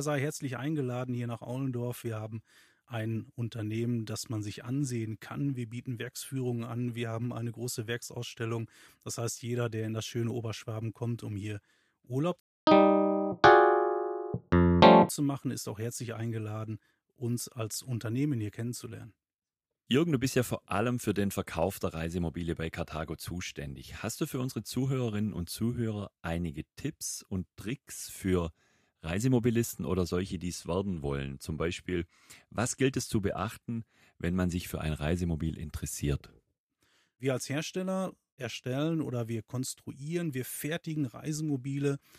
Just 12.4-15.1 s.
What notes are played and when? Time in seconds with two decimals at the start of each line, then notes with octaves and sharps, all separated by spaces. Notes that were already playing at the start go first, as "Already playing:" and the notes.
12.67 G3 D#4
13.44 F4 F#4 G#4 D5 F#5 G5
14.52 F2
14.82 F3 G3 A3 C#4 C5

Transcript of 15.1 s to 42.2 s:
zu machen, ist auch herzlich eingeladen, uns als Unternehmen hier kennenzulernen. Jürgen, du bist ja vor allem für den Verkauf der Reisemobile bei Carthago zuständig. Hast du für unsere Zuhörerinnen und Zuhörer einige Tipps und Tricks für Reisemobilisten oder solche, die es werden wollen. Zum Beispiel, was gilt es zu beachten, wenn man sich für ein Reisemobil interessiert? Wir als Hersteller erstellen oder wir konstruieren, wir fertigen Reisemobile,